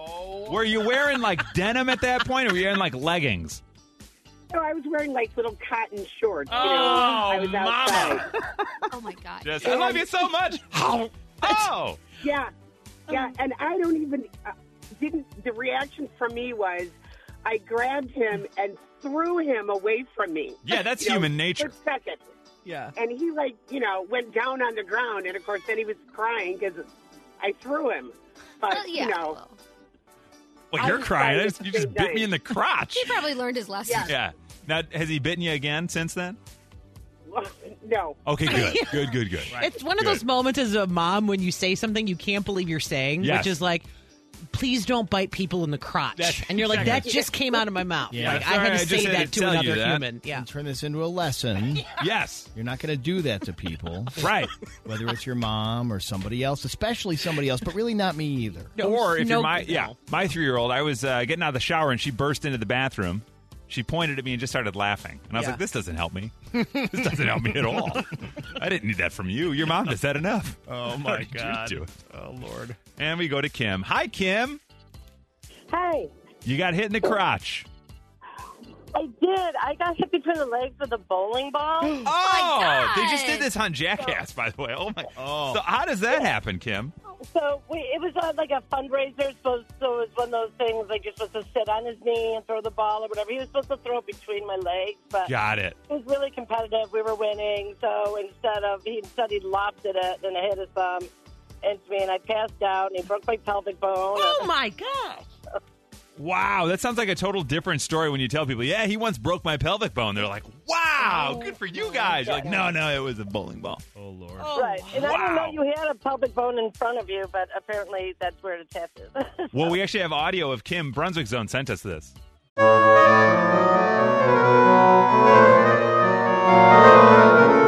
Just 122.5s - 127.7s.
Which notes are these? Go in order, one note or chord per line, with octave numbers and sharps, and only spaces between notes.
A2 C#5
A2
D#5
A2 D5
F3
F#3 D#5
A3 D5
B2 C#5
B2 C5
B4
A#4
B2 B4
F#3
B2
A3
C#5
A#2 C5
A#2 D5
D#5
D5
A#2 D#5
F#3 D5
F#3 C#5
A#2 F5
A3 D#5
C5
A#2 B4
A4
A3 A#4
C#3 A#4
A4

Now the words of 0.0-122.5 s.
Were you wearing like denim at that point, or were you wearing like leggings? So I was wearing like little cotton shorts. You know, Oh, I was outside. Oh my god. Just, I love you so much. Oh, Yeah, yeah, and I don't even uh, didn't. The reaction from me was, I grabbed him and threw him away from me. Yeah, that's You know, human nature. For a second, Yeah. and he like you know went down on the ground, and of course then he was crying because I threw him. But Well, yeah. you know, well, well, I you're was crying. crying at You just same bit me in the crotch. he probably learned his lesson. Yeah. Yeah. Now, has he bitten you again since then? no. Okay, good, good, good, good. It's one of Good. those moments as a mom when you say something you can't believe you're saying, Yes. which is like, please don't bite people in the crotch. That's- and you're like, exactly. that just came out of my mouth. Yeah. Like, I had to just say had that to to another that. human. Yeah. And turn this into a lesson. Yes, You're not going to do that to people, right. whether it's your mom or somebody else, especially somebody else, but really not me either. No, or if no, you're my no. yeah my three year old, I was uh, getting out of the shower and she burst into the bathroom. She pointed at me and just started laughing, and I was Yeah. like, "This doesn't help me. this doesn't help me at all. I didn't need that from you. Your mom does that enough. Oh, my did you do it? Oh, Lord. And we go to Kim. Hi, Kim. Hey, You got hit in the crotch. I did. I got hit between the legs with a bowling ball. Oh, oh, my god. they just did this on Jackass, by the way. Oh my! Oh. So how does that happen, Kim? So we, it was uh, like a fundraiser. Supposed, so it was one of those things like you're supposed to sit on his knee and throw the ball or whatever. He was supposed to throw it between my legs, but Got it. it was really competitive. We were winning, so instead of he instead he lofted it and I hit his thumb into me, and I passed out, and he broke my pelvic bone. Oh, my gosh. Wow, that sounds like a total different story when you tell people, "Yeah, he once broke my pelvic bone." They're like, "Wow, good for you guys." You're like, "No, no, it was a bowling ball." Oh, Lord. Right, and I didn't know you had a pelvic bone in front of you, but apparently that's where it attaches. Well, we actually have audio of Kim Brunswick Zone sent us this.